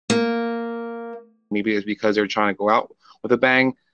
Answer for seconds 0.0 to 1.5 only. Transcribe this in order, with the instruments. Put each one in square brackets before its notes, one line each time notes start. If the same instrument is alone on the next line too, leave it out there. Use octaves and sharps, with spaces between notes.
[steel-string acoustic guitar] A#3